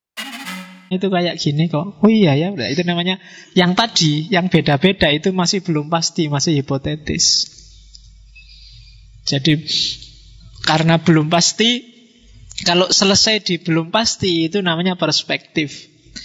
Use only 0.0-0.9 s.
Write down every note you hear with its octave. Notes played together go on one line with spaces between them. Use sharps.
A3
C#4
A#3
C#4
F#3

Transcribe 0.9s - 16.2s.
itu kayak gini kok. Oh iya ya, itu namanya yang tadi, yang beda-beda itu masih belum pasti, masih hipotetis. Jadi karena belum pasti, kalau selesai di belum pasti itu namanya perspektif.